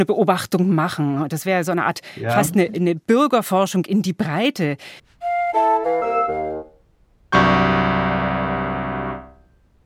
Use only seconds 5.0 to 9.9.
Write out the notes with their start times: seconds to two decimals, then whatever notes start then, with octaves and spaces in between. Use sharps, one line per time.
5.22 F5
5.54 E4 A4 A5
5.84 E3 F5
6.01 C2 A#3 E6
6.27 D#2
7.32 C2 G2 F#3 C#6 G6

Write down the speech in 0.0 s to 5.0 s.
Beobachtung machen. Das wäre so eine Art ja. fast eine, eine, Bürgerforschung in die Breite.